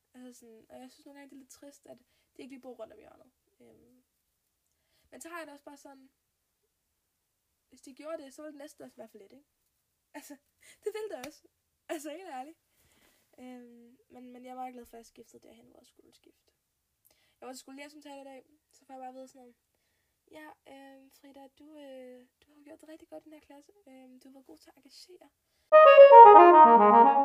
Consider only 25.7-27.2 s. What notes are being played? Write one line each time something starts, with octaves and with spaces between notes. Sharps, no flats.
D#5
C#5
C#5
A#4
G#4
D#4
F4
D#4
A#3
G#3
A#3
C#4